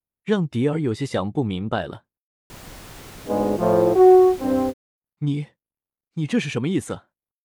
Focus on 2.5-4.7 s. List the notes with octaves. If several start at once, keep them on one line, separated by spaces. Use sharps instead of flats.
D2 G#2 G#3 B3 D4
A2 F3
F#4
G2 C4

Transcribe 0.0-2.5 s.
让迪尔有些想不明白了。